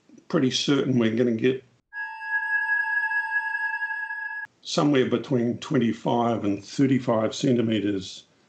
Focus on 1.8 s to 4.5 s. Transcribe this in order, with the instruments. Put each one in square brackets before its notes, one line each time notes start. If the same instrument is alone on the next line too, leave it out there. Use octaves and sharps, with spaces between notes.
[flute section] A5 A#5 G#6